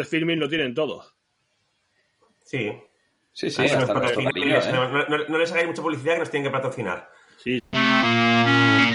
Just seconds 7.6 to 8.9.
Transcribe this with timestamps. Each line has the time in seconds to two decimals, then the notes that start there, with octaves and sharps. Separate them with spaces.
7.74 C3 A3
8.03 A#2 A#3
8.45 C#4
8.68 A2
8.78 A#2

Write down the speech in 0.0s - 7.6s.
de Filming lo tienen todo. Sí. Sí, sí, hasta cariño, ¿eh? no, no- no- no les hagáis mucha publicidad que nos tienen que patrocinar. Sí,